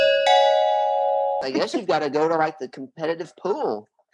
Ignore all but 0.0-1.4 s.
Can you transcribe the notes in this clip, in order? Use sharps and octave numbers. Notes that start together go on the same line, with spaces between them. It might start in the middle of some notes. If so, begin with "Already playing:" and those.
Already playing: C#5 D#5
F#5 G#5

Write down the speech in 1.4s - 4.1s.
I guess you've got to go to like the competitive pool